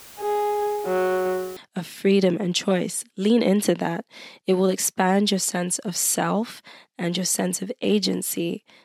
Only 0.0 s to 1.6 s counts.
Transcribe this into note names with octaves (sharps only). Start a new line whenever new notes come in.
G#4
F#3